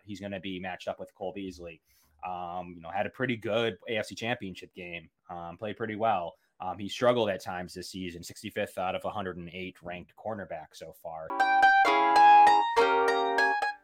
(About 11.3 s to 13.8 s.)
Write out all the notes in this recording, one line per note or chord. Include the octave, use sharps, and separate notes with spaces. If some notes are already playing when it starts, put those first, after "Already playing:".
Already playing: C#4 E4 G4
G5
G5
C#4 E4 G#4 F5
G#5
A#5
A#3 C#4 G4 A#5
A#5
G#5
G#5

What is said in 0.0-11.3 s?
He's going to be matched up with Cole Beasley. Um, you know, had a pretty good AFC championship game, um, played pretty well. Um, he struggled at times this season, 65th out of 108 ranked cornerback so far.